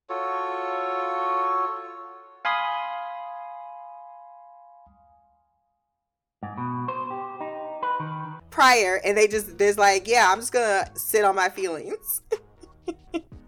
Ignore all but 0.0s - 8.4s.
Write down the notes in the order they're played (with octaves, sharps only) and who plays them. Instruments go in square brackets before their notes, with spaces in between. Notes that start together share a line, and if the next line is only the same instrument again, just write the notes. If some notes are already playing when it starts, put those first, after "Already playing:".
[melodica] F4 F#4 A4 C#5
[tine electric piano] F5 G#5 B5 C6 D#6
[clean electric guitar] G#2
B2
C5
G4
D#4
B4
D#3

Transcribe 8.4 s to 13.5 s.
prior and they just, there's like, yeah, I'm just gonna sit on my feelings.